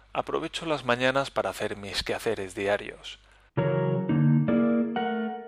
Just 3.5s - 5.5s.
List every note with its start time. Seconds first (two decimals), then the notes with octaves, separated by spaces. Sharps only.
3.57 C#3 E3 F#3 A#4 C#5
4.09 D3 A#3 D#4
4.48 A#3 E4 G#4 A#4 D5
4.96 A3 A#4 F#5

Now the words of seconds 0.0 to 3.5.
aprovecho las mañanas para hacer mis quehaceres diarios.